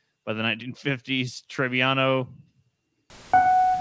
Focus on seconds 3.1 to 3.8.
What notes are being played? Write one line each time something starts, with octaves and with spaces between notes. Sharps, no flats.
F#5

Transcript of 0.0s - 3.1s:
By the 1950s, Trebbiano,